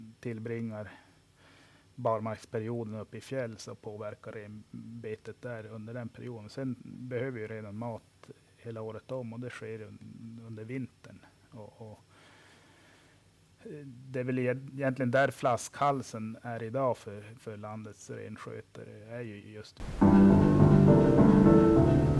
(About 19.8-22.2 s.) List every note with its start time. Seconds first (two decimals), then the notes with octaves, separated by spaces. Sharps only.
20.01 G2 E3 G3 D4
20.30 G1 G2 E3
20.59 D2 D3 G3
20.87 C3 E3 A#3 D4 A4
21.17 G1 G2 E3 A3
21.45 E2 E3 A3 D4 A4
21.75 E1 D2 C3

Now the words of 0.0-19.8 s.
tillbringar barmarksperioden uppe i fjäll så påverkar renbetet där under den perioden. Sen behöver ju renen mat hela året om och det sker under vintern. Och, och det är väl egentligen där flaskhalsen är idag för, för landets renskötare, är ju just